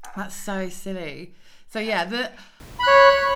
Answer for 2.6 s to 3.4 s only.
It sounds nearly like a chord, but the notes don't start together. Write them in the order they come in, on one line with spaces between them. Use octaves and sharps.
B5 F#6 C#5